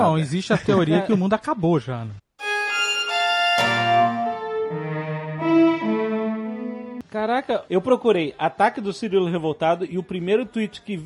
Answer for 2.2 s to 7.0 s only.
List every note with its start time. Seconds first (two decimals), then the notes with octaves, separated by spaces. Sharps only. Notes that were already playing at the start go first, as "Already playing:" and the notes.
2.41 G#4 G#5
2.71 F6
3.09 F5 A5
3.58 A#2 G3 A#3
4.22 A4
4.68 D#3
5.42 E4
5.84 A3
6.46 B3